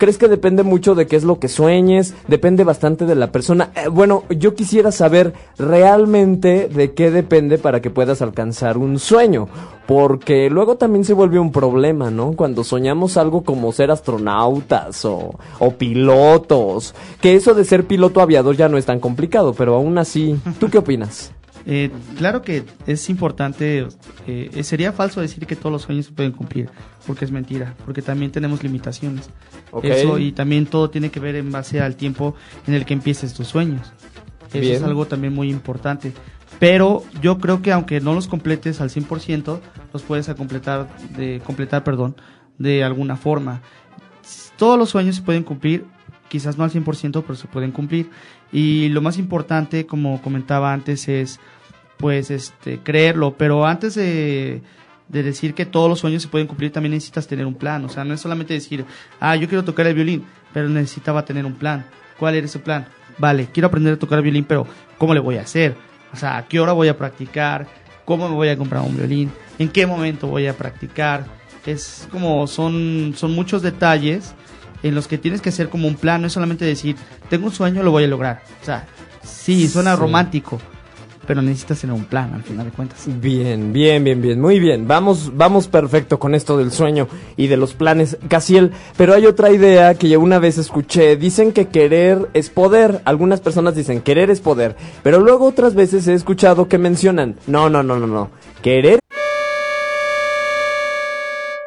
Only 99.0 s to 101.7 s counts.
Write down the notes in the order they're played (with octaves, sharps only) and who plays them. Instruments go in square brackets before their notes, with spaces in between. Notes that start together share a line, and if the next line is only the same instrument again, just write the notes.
[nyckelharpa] C#5 D5